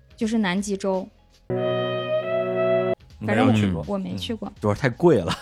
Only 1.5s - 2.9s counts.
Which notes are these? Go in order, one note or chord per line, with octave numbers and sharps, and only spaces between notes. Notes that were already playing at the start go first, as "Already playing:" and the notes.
Already playing: B2 F#3
D#5
B2 F#3 E5
E5